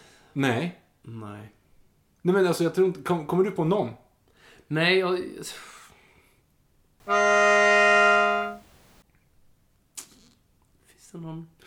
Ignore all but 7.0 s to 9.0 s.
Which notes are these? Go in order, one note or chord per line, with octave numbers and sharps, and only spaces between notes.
G#3 D#5 F5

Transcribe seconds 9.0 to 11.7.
Finns det någon?